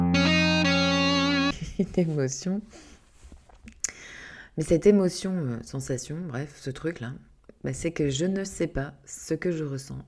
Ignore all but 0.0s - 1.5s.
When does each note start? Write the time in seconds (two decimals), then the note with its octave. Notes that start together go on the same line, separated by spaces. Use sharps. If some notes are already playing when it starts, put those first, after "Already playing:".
Already playing: F2
0.14 C#4
0.25 D#4
0.64 C#4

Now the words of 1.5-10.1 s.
une émotion. Mais cette émotion, sensation, bref, ce truc-là, bah, c'est que je ne sais pas ce que je ressens.